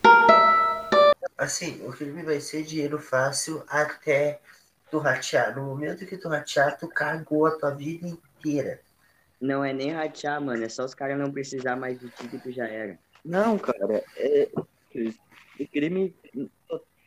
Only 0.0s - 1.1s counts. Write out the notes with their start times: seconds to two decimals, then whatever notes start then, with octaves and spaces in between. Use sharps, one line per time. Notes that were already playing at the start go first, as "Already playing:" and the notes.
0.04 A#4
0.29 E5
0.92 D5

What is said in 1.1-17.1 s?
assim, o crime vai ser dinheiro fácil até tu ratear. No momento que tu ratear, tu cagou a tua vida inteira. Não é nem ratear, mano. É só os caras não precisar mais de ti que tu já era. Não, cara, é. O crime só,